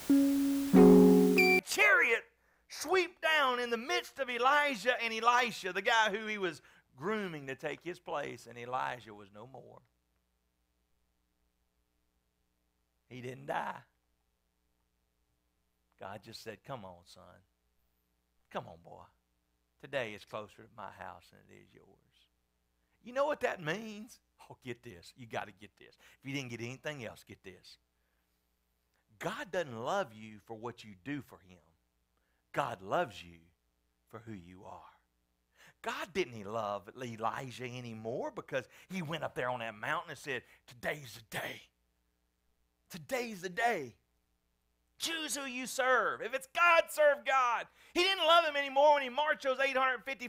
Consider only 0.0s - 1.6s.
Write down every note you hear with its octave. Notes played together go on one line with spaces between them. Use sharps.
C#4
F#3 C4 F#4 G#4
F#4 D7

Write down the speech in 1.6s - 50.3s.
chariot sweep down in the midst of Elijah and Elisha, the guy who he was grooming to take his place, and Elijah was no more. He didn't die. God just said, Come on, son. Come on, boy. Today is closer to my house than it is yours. You know what that means? Oh, get this. You got to get this. If you didn't get anything else, get this. God doesn't love you for what you do for him. God loves you for who you are. God didn't love Elijah anymore because he went up there on that mountain and said, Today's the day. Today's the day. Choose who you serve. If it's God, serve God. He didn't love him anymore when he marched those 850